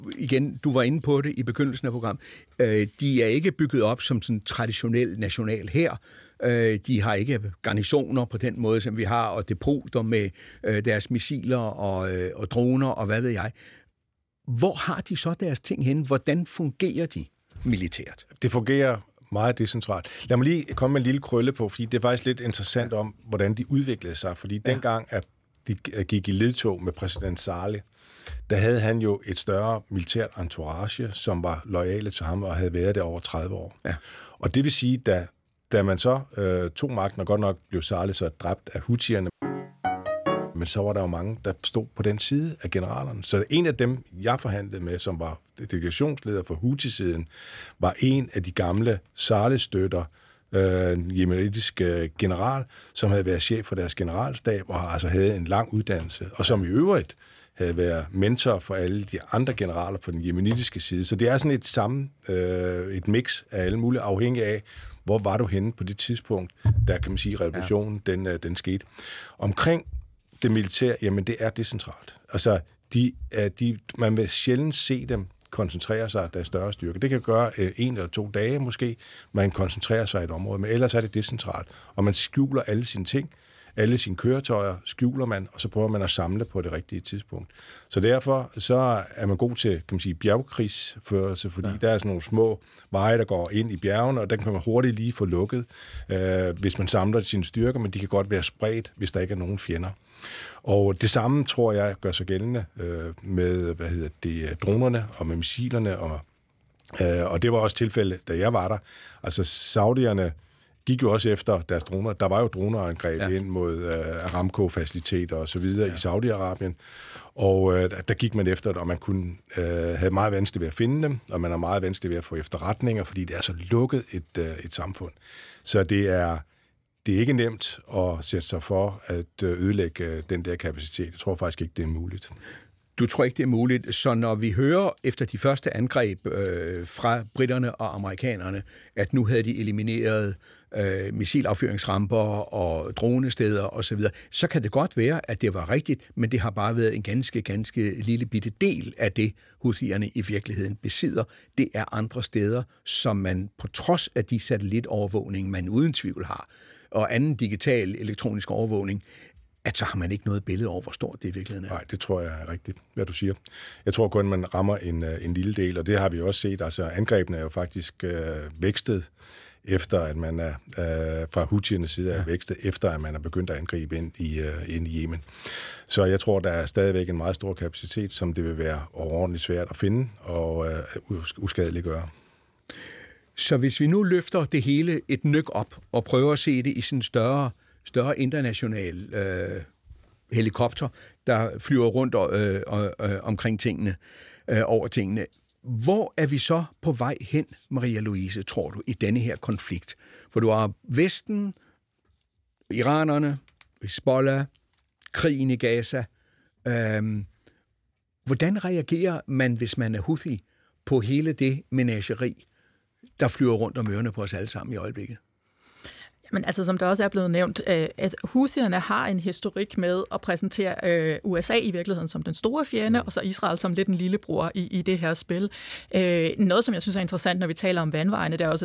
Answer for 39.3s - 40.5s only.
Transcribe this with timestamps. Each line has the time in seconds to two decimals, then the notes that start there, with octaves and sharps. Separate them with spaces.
39.42 C#3 F#3
39.84 F#2 F#5
40.06 D#5
40.26 D#3 F#3 A3 C#5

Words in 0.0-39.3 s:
igen, du var inde på det i begyndelsen af programmet. Øh, de er ikke bygget op som sådan traditionel national her. Øh, de har ikke garnisoner på den måde, som vi har, og depoter med øh, deres missiler og, øh, og droner og hvad ved jeg. Hvor har de så deres ting hen? Hvordan fungerer de militært? Det fungerer meget decentralt. Lad mig lige komme med en lille krølle på, fordi det er faktisk lidt interessant om, hvordan de udviklede sig. Fordi ja. dengang, at de gik i ledtog med præsident Saleh, der havde han jo et større militært entourage, som var lojale til ham og havde været der over 30 år. Ja. Og det vil sige, da, da man så øh, tog magten, og godt nok blev Saleh så dræbt af hutierne,